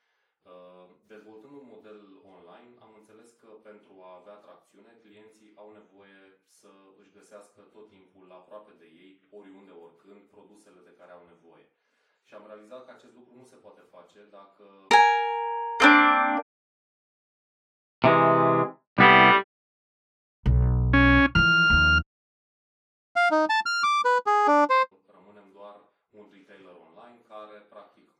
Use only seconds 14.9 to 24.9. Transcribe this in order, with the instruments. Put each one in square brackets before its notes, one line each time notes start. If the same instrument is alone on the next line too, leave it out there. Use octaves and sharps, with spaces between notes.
[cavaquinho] A#4 G#5
[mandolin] A#3 C4 D4
[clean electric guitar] C3 E3 G#3
[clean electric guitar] C2 B3 E4 [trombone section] A2 G3
[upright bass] B1
[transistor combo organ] C#4
[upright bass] E3 F3 [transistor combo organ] F6
[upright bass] D#2 F3
[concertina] F5
D#4
A5
F6
D6
B4
G#4
D4
C5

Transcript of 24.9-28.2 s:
rămânem doar un retailer online care, practic...